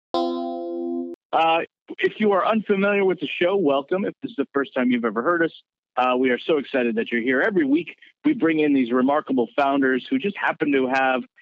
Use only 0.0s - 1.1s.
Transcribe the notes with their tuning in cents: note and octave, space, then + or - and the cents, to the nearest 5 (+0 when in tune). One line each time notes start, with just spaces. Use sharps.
C4 -25 F4 -35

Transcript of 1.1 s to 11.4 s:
Uh, if you are unfamiliar with the show, welcome. If this is the first time you've ever heard us, uh, we are so excited that you're here. Every week, we bring in these remarkable founders who just happen to have